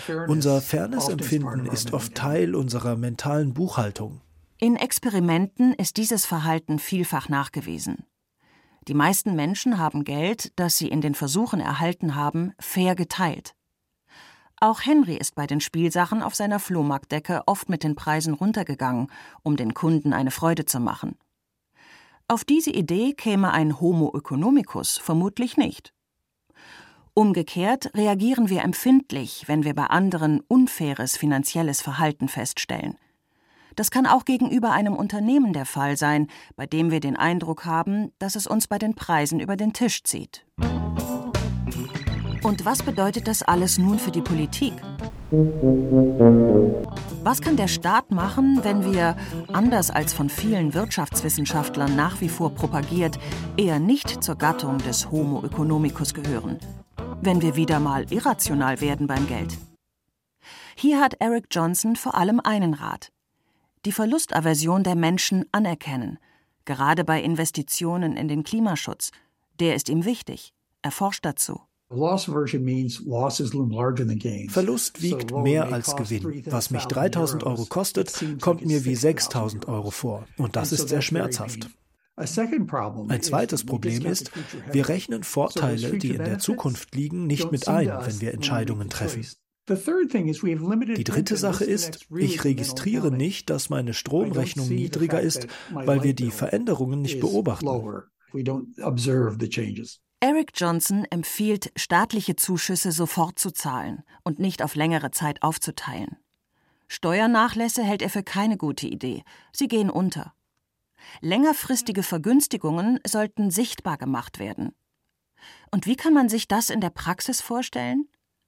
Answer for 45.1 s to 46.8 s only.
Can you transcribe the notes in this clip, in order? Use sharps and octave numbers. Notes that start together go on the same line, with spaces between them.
D#3
C3
C3
A#2
G#2